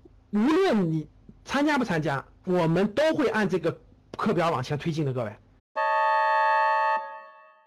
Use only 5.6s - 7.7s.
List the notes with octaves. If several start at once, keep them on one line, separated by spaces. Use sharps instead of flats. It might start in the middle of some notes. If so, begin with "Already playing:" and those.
C#5 D#5 A5